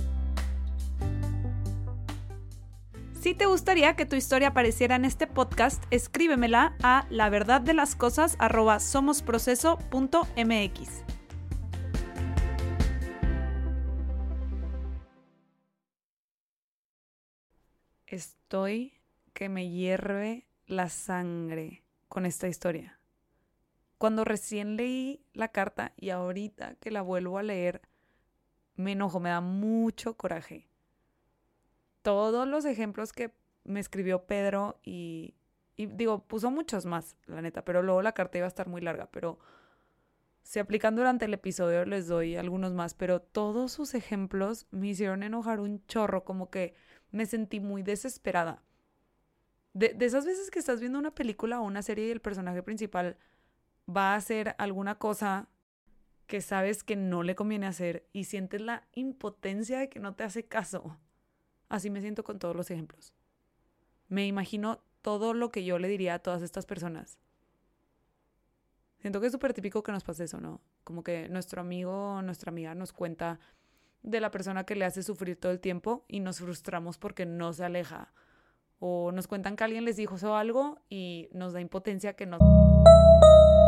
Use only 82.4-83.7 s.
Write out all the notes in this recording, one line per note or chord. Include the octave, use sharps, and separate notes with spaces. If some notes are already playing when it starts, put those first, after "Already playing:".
Already playing: D2 C3 E3 G3 D#5
E5
D#5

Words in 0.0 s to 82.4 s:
Si te gustaría que tu historia apareciera en este podcast, escríbemela a la verdad. Estoy que me hierve la sangre con esta historia. Cuando recién leí la carta y ahorita que la vuelvo a leer, me enojo, me da mucho coraje todos los ejemplos que me escribió Pedro y, digo, puso muchos más, la neta, pero luego la carta iba a estar muy larga, pero se aplican durante el episodio, les doy algunos más, pero todos sus ejemplos me hicieron enojar un chorro, como que me sentí muy desesperada. De, esas veces que estás viendo una película o una serie y el personaje principal va a hacer alguna cosa que sabes que no le conviene hacer y sientes la impotencia de que no te hace caso. Así me siento con todos los ejemplos. Me imagino todo lo que yo le diría a todas estas personas. Siento que es súper típico que nos pase eso, ¿no? Como que nuestro amigo o nuestra amiga nos cuenta de la persona que le hace sufrir todo el tiempo y nos frustramos porque no se aleja. O nos cuentan que alguien les dijo eso algo y nos da impotencia que no